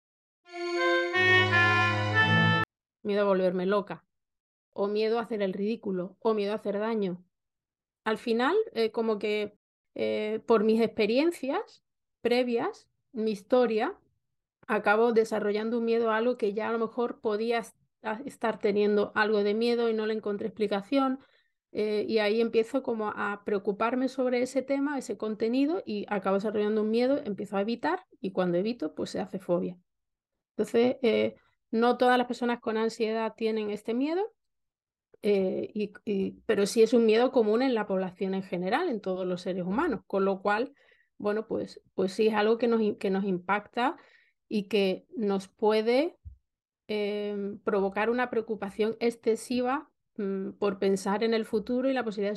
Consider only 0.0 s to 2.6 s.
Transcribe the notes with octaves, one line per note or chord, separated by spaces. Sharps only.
F4 C#7
C5
G#2 F#4 F#5 B5
F4
A2 E3 A4